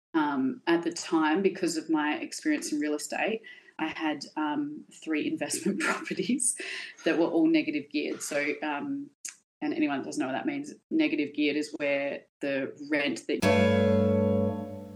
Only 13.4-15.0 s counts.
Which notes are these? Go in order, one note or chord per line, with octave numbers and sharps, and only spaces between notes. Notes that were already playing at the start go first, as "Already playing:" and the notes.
G2 A3 C#5 F5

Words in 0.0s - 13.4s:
Um, at the time, because of my experience in real estate, I had um, three investment properties that were all negative geared. So, um, and anyone that doesn't know what that means, negative geared is where the rent that